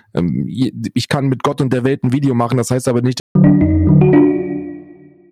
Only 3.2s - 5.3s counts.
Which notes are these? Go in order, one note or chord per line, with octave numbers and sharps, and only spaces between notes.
D3 F#3
D4
F2 D#4
D3 F#3
F#4
D4 F4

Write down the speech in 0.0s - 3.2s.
ähm, ich kann mit Gott und der Welt ein Video machen, das heißt aber nicht,